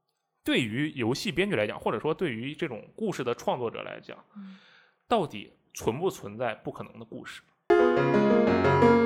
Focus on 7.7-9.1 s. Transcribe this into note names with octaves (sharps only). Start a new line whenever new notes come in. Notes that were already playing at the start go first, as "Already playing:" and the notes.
Already playing: F4 G#4
B3
C#3
G#3
A#3
F#2
C#3
A#3